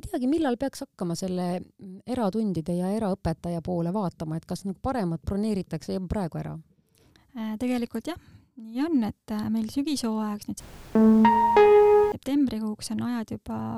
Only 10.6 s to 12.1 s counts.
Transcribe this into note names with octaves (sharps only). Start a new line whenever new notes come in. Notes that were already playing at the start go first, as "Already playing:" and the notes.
A3
A#5
G#4